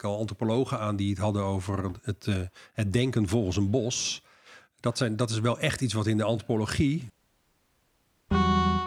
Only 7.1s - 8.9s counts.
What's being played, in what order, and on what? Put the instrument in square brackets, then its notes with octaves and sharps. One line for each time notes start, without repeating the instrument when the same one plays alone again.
[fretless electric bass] E2 F#3 [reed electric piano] G3 [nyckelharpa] F#4